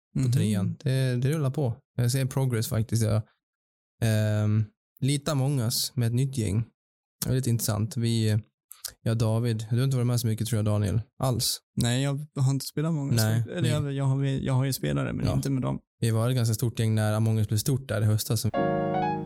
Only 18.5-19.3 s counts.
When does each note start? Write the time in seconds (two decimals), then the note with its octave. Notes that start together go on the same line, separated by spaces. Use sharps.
18.54 G#2 D#3 F#3 C#5 F5
18.94 F#5
19.02 G#5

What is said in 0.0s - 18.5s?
på Mhm. trean. Det, det rullar på. Jag ser progress faktiskt. Jag, ehm, lite Among us med ett nytt gäng. Det är lite intressant. Vi, eh, jag David, du har inte varit med så mycket tror jag Daniel, alls. Nej, jag har inte spelat många. Nej. Eller jag, jag, har, jag har ju spelat det, men Ja. inte med dem. Vi var ett ganska stort gäng när Among us blev stort där i höstas som